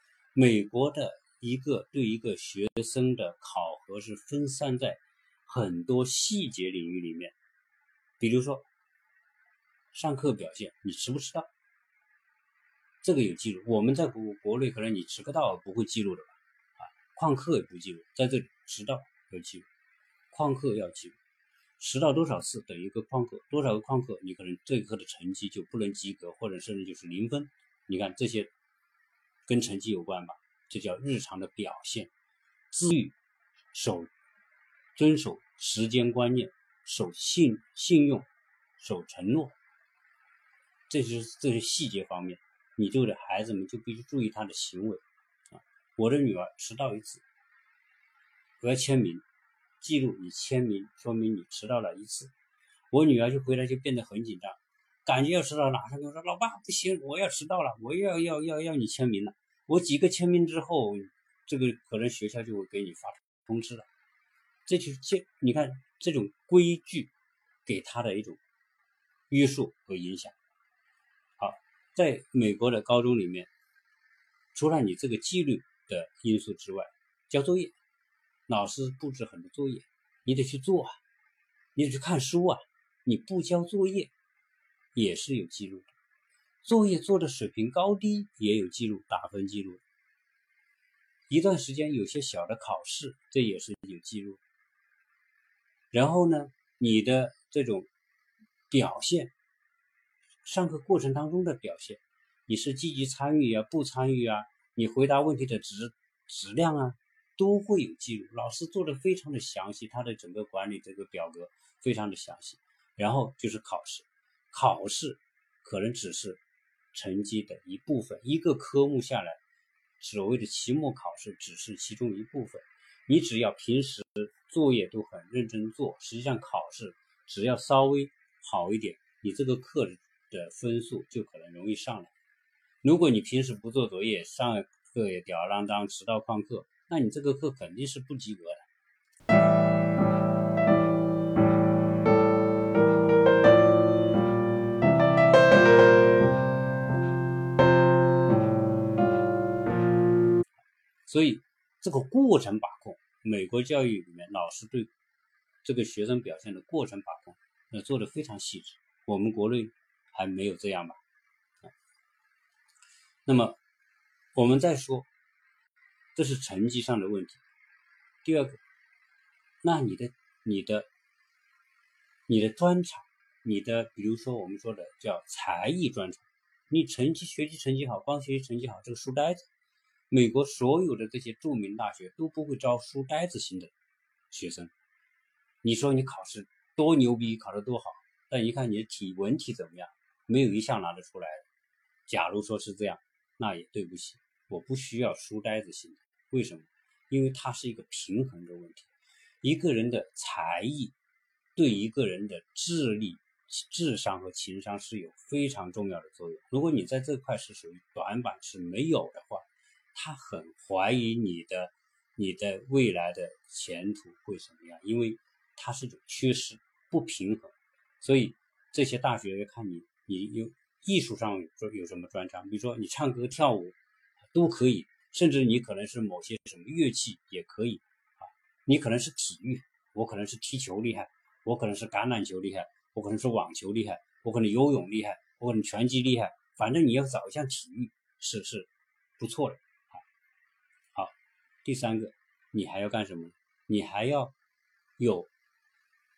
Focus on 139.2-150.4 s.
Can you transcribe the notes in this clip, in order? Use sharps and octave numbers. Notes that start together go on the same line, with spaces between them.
A2 E3 G3 E5
A2 E3 G3
E5
A2 E3 G3 D5
A2 E3 G3
A2 G3 A4
A2 E3 G3 A#4
A#4
C5
A2 F3 D5
A#2 G3
C3 E3 G3 E5
D5
E5
C5
A#2 G3 C5
A#4
C5
C3 G3
C3 F3
C3 F3 C5
A2 G3
A2 G3 F4
A#2 F3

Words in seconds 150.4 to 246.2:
所以这个过程把控。美国教育里面，老师对这个学生表现的过程把控，那做的非常细致。我们国内还没有这样吧？那么我们再说，这是成绩上的问题。第二个，那你的、你的、你的专长，你的，比如说我们说的叫才艺专长，你成绩学习成绩好，光学习成绩好，这个书呆子。美国所有的这些著名大学都不会招书呆子型的学生。你说你考试多牛逼，考得多好，但一看你的体文体怎么样，没有一项拿得出来的。假如说是这样，那也对不起，我不需要书呆子型的。为什么？因为它是一个平衡的问题。一个人的才艺对一个人的智力、智商和情商是有非常重要的作用。如果你在这块是属于短板，是没有的话。他很怀疑你的你的未来的前途会什么样，因为它是一种缺失不平衡，所以这些大学要看你你有艺术上有有什么专长，比如说你唱歌跳舞都可以，甚至你可能是某些什么乐器也可以啊，你可能是体育，我可能是踢球厉害，我可能是橄榄球厉害，我可能是网球厉害，我可能游泳厉害，我可能拳击厉害，反正你要找一项体育是是不错的啊。好。第三个，你还要干什么？你还要有